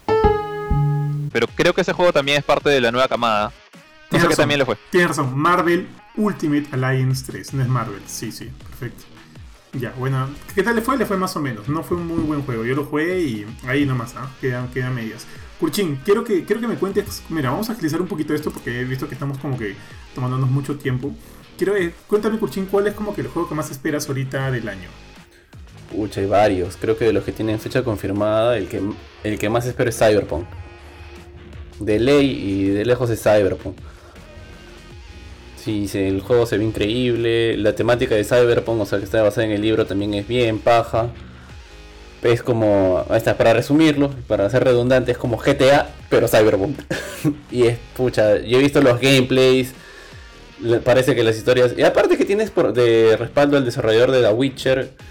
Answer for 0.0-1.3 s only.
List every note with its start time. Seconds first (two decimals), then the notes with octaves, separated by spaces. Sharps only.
0.08 A4
0.24 D#3 G#4
0.70 D3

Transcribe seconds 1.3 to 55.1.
pero creo que ese juego también es parte de la nueva camada. No sé que también le fue. Tienes razón. Marvel Ultimate Alliance 3. No es Marvel. Sí, sí. Perfecto. Ya, bueno. ¿Qué tal le fue? Le fue más o menos. No fue un muy buen juego. Yo lo jugué y ahí nomás, ¿ah? Quedan, quedan medias. Kurchin, quiero que, quiero que me cuentes. Mira, vamos a agilizar un poquito esto porque he visto que estamos como que tomándonos mucho tiempo. Quiero, eh, cuéntame, Kurchin, ¿cuál es como que el juego que más esperas ahorita del año? Pucha, hay varios. Creo que de los que tienen fecha confirmada, el que, el que más espero es Cyberpunk. De ley y de lejos es Cyberpunk. Sí, el juego se ve increíble. La temática de Cyberpunk, o sea, que está basada en el libro, también es bien paja. Es como, para resumirlo, para ser redundante, es como GTA, pero Cyberpunk. y es, pucha, yo he visto los gameplays. Parece que las historias. Y aparte que tienes de respaldo al desarrollador de The Witcher.